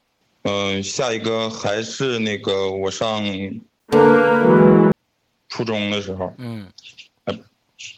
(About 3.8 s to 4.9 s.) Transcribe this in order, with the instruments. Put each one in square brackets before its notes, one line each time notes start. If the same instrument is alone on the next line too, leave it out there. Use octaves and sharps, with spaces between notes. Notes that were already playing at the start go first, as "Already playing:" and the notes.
[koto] D3 [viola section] A#3 [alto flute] B4
[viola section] E3 F#3 [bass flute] G#3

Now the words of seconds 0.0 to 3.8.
嗯，下一个还是那个我上